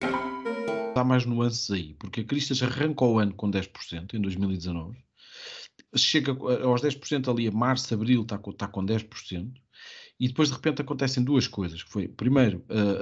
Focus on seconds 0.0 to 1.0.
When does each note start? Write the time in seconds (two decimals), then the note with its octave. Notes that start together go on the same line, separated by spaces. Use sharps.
0.02 A#1 C4 C#4 G4 F5 C#7
0.14 C4 B5
0.46 A3 A#3 A#4 C#5
0.68 A3 E4 G5 A5